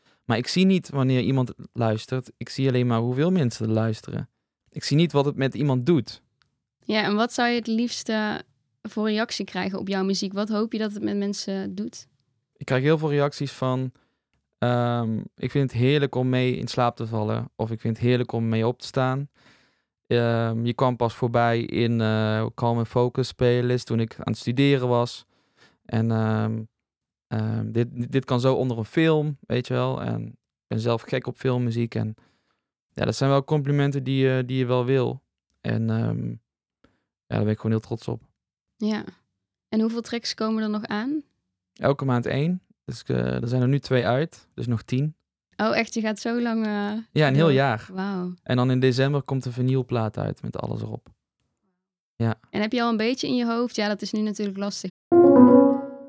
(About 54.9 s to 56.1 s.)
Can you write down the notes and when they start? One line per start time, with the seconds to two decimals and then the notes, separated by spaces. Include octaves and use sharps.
55.12 F4
55.24 C#4
55.36 B3
55.48 C#4